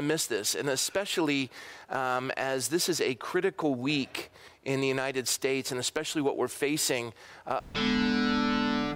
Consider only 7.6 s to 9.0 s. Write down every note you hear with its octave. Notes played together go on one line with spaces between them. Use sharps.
D3 G#3 B3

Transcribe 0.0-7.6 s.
to miss this. And especially um, as this is a critical week in the United States, and especially what we're facing uh,